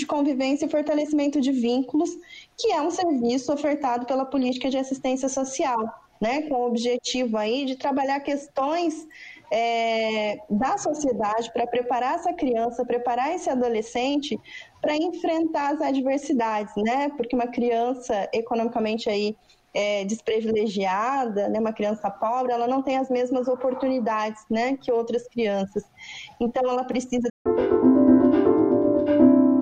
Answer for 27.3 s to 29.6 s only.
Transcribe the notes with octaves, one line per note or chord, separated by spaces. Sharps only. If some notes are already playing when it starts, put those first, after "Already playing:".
F4 A4
G4 B4
F4 A4
C4 E4
D4
C4 E4
D4 F4
E4 G4
F4 A4
E4 G4
D4 F4
D4
D4
D4
C4 E4